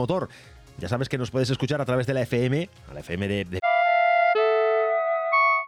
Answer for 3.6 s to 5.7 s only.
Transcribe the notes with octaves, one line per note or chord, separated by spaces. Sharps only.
E5 F5 B5 D6
E5 A5 F6
A4 E5 F#5 D#6
C#6